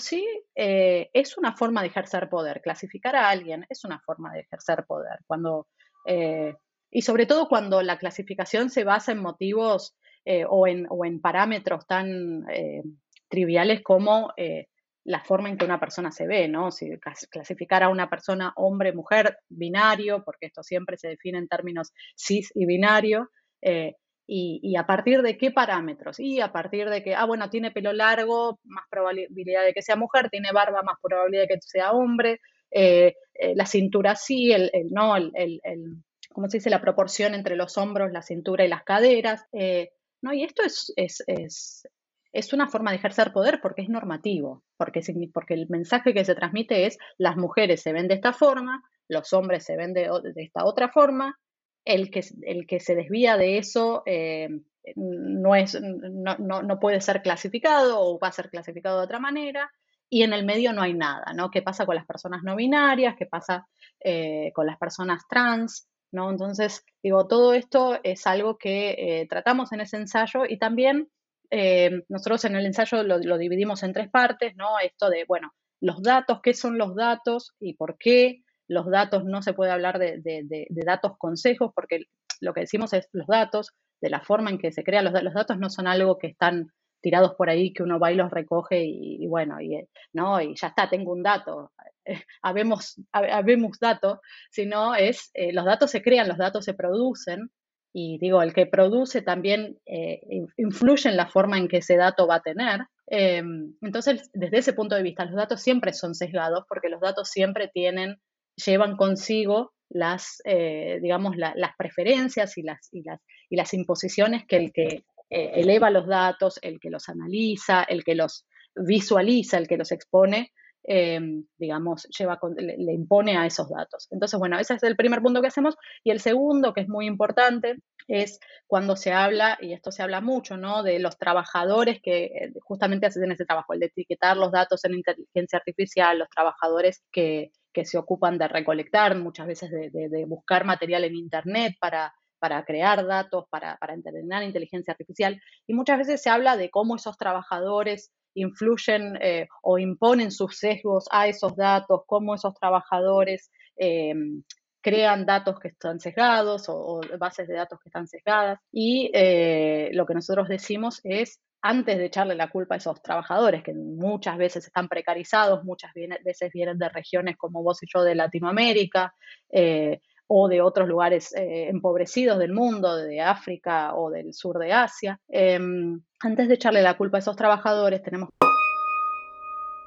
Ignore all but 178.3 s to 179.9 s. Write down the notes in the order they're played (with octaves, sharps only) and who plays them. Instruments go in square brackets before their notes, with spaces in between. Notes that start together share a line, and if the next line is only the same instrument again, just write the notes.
[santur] D#6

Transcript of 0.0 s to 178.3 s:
sí eh, es una forma de ejercer poder. Clasificar a alguien es una forma de ejercer poder. Cuando, eh, y sobre todo cuando la clasificación se basa en motivos o en, o, en, parámetros tan triviales como la forma en que una persona se ve, ¿no? Si clasificar a una persona hombre, mujer, binario, porque esto siempre se define en términos cis y binario, eh, y, a partir de qué parámetros, y a partir de que, ah, bueno, tiene pelo largo, más probabilidad de que sea mujer, tiene barba, más probabilidad de que sea hombre, eh, eh, la cintura sí, el, no, el, el, ¿cómo se dice? La proporción entre los hombros, la cintura y las caderas, ¿no? Y esto es, es, es una forma de ejercer poder porque es normativo, porque, porque el mensaje que se transmite es las mujeres se ven de esta forma, los hombres se ven de, esta otra forma, el que, el que se desvía de eso eh, no, es, no, puede ser clasificado o va a ser clasificado de otra manera, y en el medio no hay nada, ¿no? ¿Qué pasa con las personas no binarias? ¿Qué pasa eh, con las personas trans? ¿no? Entonces, digo, todo esto es algo que eh, tratamos en ese ensayo y también eh, nosotros en el ensayo lo, dividimos en tres partes, ¿no? Esto de, bueno, los datos, qué son los datos y por qué los datos, no se puede hablar de, datos consejos, porque lo que decimos es los datos, de la forma en que se crean los, los datos, no son algo que están tirados por ahí que uno va y los recoge y, bueno, y, ¿no? y ya está, tengo un dato, habemos, habemos datos, sino es, eh, los datos se crean, los datos se producen, y digo, el que produce también eh, influye en la forma en que ese dato va a tener. Em, entonces, desde ese punto de vista, los datos siempre son sesgados porque los datos siempre tienen, llevan consigo las, eh, digamos, las preferencias y las, y, las, y las imposiciones que el que eleva los datos, el que los analiza, el que los visualiza, el que los expone, eh, digamos, lleva, le, le, impone a esos datos. Entonces, bueno, ese es el primer punto que hacemos. Y el segundo, que es muy importante, es cuando se habla, y esto se habla mucho, ¿no? De los trabajadores que eh, justamente hacen ese trabajo, el de etiquetar los datos en inteligencia artificial, los trabajadores que, que se ocupan de recolectar, muchas veces de, de, de buscar material en Internet para para crear datos, para entrenar inteligencia artificial. Y muchas veces se habla de cómo esos trabajadores influyen eh, o imponen sus sesgos a esos datos, cómo esos trabajadores eh, crean datos que están sesgados o, o, bases de datos que están sesgadas. Y eh, lo que nosotros decimos es, antes de echarle la culpa a esos trabajadores, que muchas veces están precarizados, muchas veces vienen de regiones como vos y yo de Latinoamérica, eh, o de otros lugares eh, empobrecidos del mundo, de África o del sur de Asia. Eh, antes de echarle la culpa a esos trabajadores, tenemos